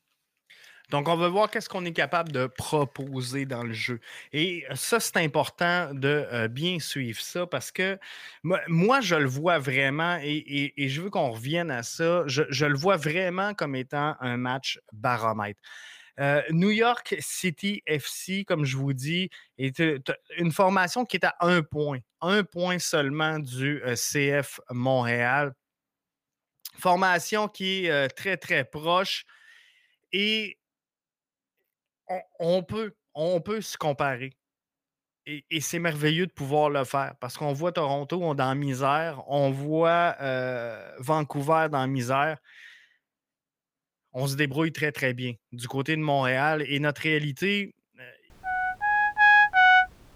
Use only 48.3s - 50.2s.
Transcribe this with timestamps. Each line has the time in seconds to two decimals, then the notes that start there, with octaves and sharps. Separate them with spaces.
48.45 F#5
48.82 G#5
49.19 G#5
49.55 F#5